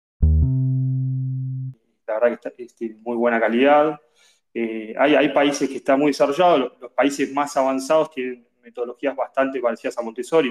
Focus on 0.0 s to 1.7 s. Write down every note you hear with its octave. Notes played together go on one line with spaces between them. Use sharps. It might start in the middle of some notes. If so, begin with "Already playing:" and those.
D#2
C3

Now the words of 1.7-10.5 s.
la verdad que está, muy buena calidad. Hay, países que están muy desarrollados. Los, países más avanzados tienen metodologías bastante parecidas a Montessori.